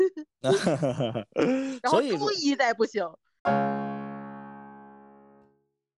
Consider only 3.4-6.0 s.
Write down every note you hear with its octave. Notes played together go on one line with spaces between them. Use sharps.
C#2 C#5 F5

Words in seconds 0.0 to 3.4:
然后所以中医再不行，